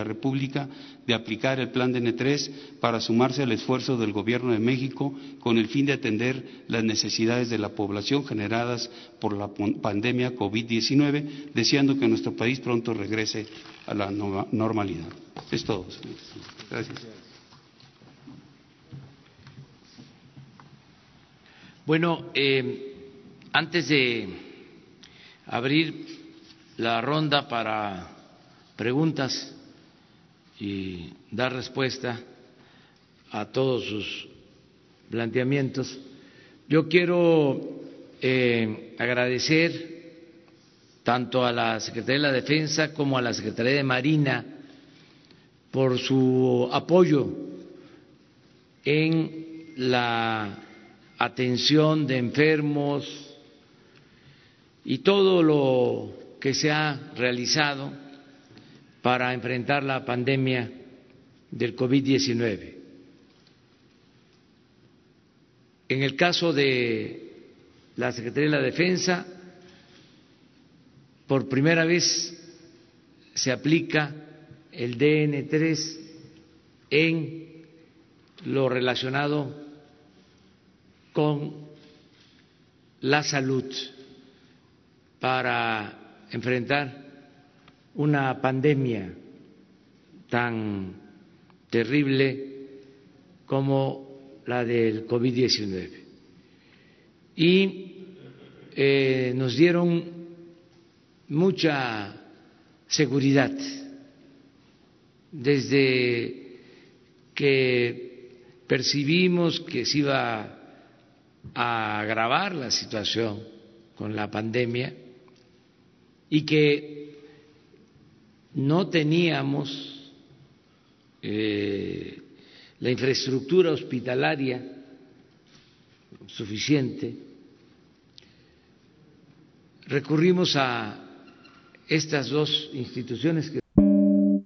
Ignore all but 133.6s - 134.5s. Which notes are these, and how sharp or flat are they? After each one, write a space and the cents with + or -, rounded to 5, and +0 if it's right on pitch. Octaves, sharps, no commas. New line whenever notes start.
G3 +40 D4 -30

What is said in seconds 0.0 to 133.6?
República de aplicar el plan de N3 para sumarse al esfuerzo del Gobierno de México con el fin de atender las necesidades de la población generadas por la pandemia COVID-19, deseando que nuestro país pronto regrese a la normalidad. Es todo. Gracias. Bueno, eh, antes de abrir la ronda para preguntas y dar respuesta a todos sus planteamientos. Yo quiero eh, agradecer tanto a la Secretaría de la Defensa como a la Secretaría de Marina por su apoyo en la atención de enfermos, y todo lo que se ha realizado para enfrentar la pandemia del COVID-19. En el caso de la Secretaría de la Defensa, por primera vez se aplica el DN3 en lo relacionado con la salud para enfrentar una pandemia tan terrible como la del COVID-19. Y eh, nos dieron mucha seguridad desde que percibimos que se iba a agravar la situación con la pandemia, y que no teníamos eh, la infraestructura hospitalaria suficiente, recurrimos a estas dos instituciones que